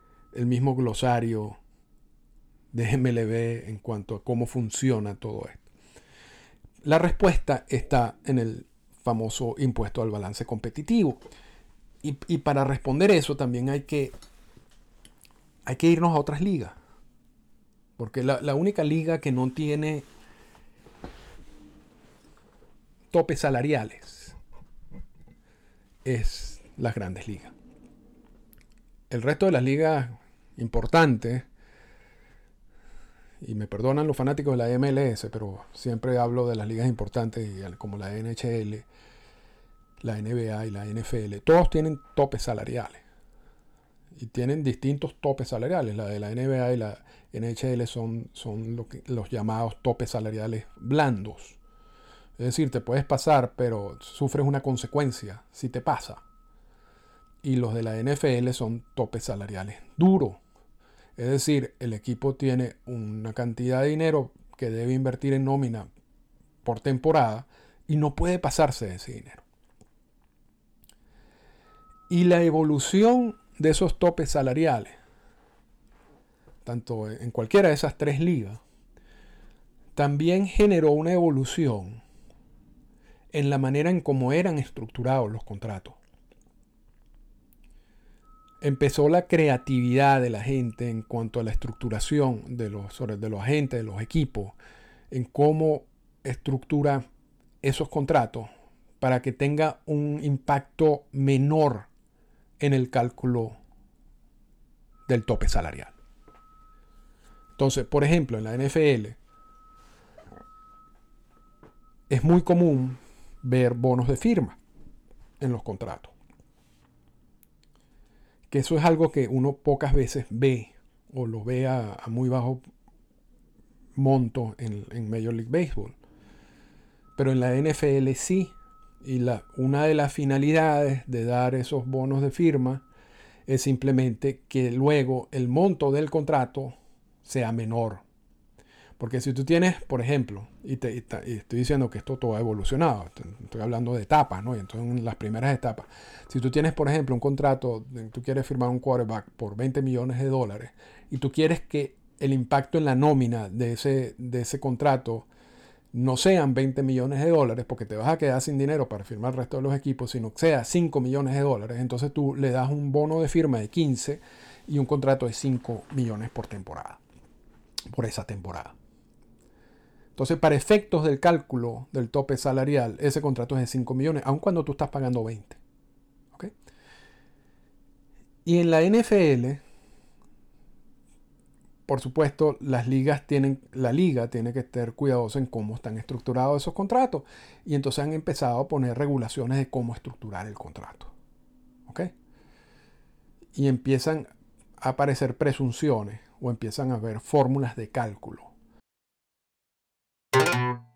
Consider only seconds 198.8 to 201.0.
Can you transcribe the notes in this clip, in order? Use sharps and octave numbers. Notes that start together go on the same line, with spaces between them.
C3
D#3
F3
B2